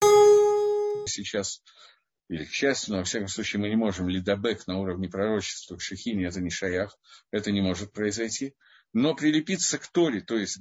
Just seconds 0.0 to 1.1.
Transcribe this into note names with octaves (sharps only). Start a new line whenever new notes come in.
G#4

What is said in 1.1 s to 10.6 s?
сейчас или к счастью, но во всяком случае мы не можем лидабек на уровне пророчества к Шехине, это не шаях, это не может произойти. Но прилепиться к Торе, то есть